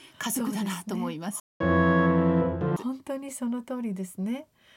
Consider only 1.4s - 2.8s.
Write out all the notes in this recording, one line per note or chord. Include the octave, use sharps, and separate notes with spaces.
F2 E3 C#5
D3 F3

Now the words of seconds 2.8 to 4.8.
すね、本当にその通りですね。